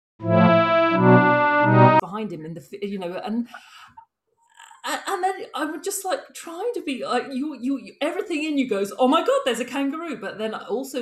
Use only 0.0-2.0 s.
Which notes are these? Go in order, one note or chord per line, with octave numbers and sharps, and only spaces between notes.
A2 F3 E4
B2 F#3 D4
B2 G3 D#4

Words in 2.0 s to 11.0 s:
behind him in the you know and and then I'm just like trying to be like you, you, you everything in you goes oh my god there's a kangaroo but then also